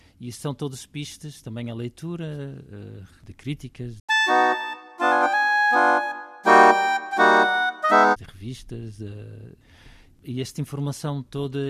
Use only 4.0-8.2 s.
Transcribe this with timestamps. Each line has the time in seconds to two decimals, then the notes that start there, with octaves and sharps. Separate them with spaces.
4.10 A5
4.27 B3 D#4 F#4
4.99 B3 D4 F4 A5
5.11 G#5
5.22 G5
5.33 G#5
5.72 B3 D4 F4
6.45 G3 A#3 D#4 F#4 G5
7.12 G5
7.18 G3 A#3 D#4 F#4 F#5
7.83 D#5
7.91 G#3 B3 D#4 E5